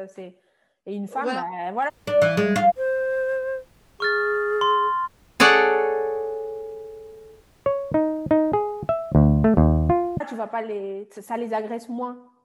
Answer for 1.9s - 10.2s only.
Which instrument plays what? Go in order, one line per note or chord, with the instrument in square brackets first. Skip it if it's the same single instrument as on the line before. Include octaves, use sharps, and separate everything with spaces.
[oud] D4
E3
G#3
F4
[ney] C5
[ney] G#4 [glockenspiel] C#6 F6 A6
[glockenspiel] C6
[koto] G#4 A4 C#5 D5 F#5
[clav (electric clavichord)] C#5
D#4
D#4
G#4
E5
D2
A3
D#2
F4